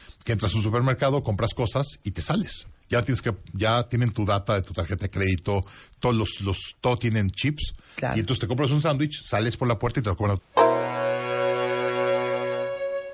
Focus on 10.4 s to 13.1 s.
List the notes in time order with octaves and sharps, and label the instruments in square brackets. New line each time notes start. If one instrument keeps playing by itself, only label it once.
[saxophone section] B2 [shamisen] E4 A#4 C5 [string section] C#5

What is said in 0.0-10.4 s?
que entras a un supermercado, compras cosas y te sales. Ya tienes que, ya tienen tu data de tu tarjeta de crédito, todos los, los, todo tienen chips. Claro. Y entonces te compras un sándwich, sales por la puerta y te lo cobran la